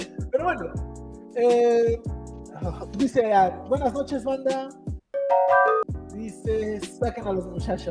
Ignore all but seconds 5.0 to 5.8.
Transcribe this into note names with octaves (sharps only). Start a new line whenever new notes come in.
C#5
C#5 F5 F#5 A#5
C#5 F5 F#5 B5 D6 G6
A4 B4 D#6